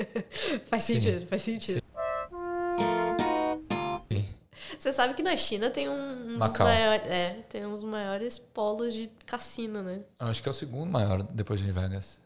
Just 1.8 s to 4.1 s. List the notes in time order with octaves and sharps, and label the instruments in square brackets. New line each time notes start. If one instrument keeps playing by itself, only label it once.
[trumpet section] C5 D5 E5
F4
[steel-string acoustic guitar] F3 A3 A#4
D#4 F#4 B4
D2 C3 F4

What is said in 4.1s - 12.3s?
Sim. Você sabe que na China tem um, Macau. maiores. É, tem uns maiores polos de cassino, né? Acho que é o segundo maior depois de Vegas.